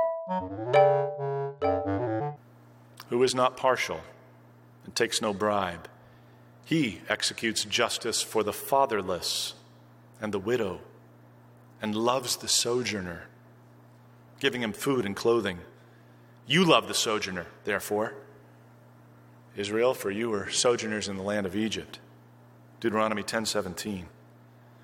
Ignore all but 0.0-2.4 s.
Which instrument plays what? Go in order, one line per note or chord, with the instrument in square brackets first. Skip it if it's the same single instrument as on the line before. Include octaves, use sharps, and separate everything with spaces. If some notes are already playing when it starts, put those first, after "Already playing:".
Already playing: [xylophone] E5 B5
[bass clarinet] F#3
F#2
G2
A2
B2
[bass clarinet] C#3 [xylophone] A4 D5 G5
[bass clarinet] C#3
[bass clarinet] F#2 [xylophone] A4 D5 G5
[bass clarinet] G2
B2
A2
D3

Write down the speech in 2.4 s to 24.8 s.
Who is not partial and takes no bribe. He executes justice for the fatherless and the widow and loves the sojourner giving him food and clothing. You love the sojourner, therefore. Israel, for you were sojourners in the land of Egypt. Deuteronomy 10:17.